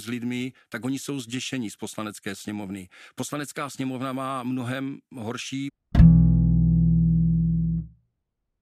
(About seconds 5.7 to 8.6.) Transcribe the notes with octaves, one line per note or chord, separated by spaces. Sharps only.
B1 E3